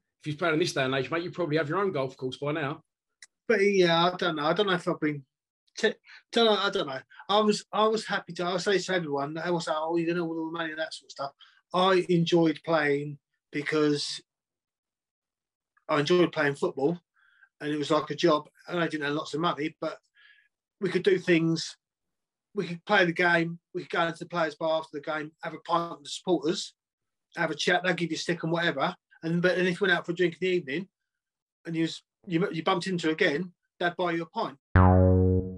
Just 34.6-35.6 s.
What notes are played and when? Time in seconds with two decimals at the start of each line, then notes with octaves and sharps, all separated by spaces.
34.75 F#2